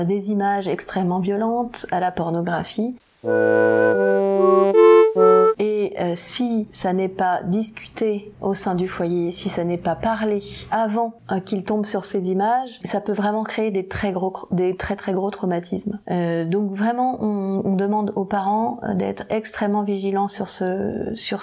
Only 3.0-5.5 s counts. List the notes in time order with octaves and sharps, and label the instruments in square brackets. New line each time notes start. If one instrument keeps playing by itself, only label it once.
[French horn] A2 [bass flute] B4
[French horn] G3
[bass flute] F#4
[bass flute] F4 [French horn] A4
[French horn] F#3 [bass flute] A4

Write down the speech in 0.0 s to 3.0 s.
des images extrêmement violentes, à la pornographie.